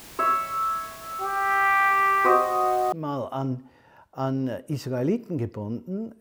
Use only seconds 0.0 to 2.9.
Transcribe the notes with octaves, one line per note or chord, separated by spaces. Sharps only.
C#5 E5
G4
F#4 C5 D#5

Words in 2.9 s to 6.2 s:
mal an an Israeliten gebunden,